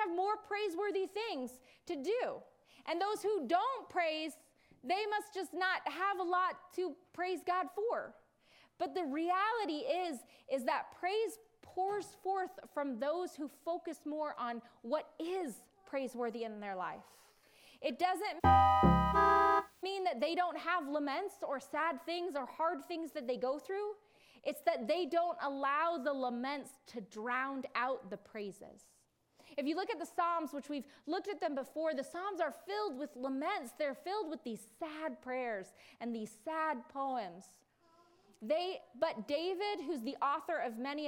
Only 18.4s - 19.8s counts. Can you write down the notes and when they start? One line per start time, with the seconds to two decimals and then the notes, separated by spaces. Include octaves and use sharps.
18.44 F2 D#5 G5 B5
18.83 C#2 F3
19.14 E4 G4 G#4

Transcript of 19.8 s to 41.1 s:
mean that they don't have laments or sad things or hard things that they go through. It's that they don't allow the laments to drown out the praises. If you look at the Psalms, which we've looked at them before, the Psalms are filled with laments. They're filled with these sad prayers and these sad poems. They, but David, who's the author of many